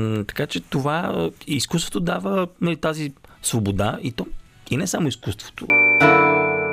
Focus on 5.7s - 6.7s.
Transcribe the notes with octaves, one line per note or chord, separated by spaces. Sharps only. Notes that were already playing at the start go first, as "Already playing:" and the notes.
Already playing: B2 G3 A#3 D4 D7
F#2 D3 A#3 E4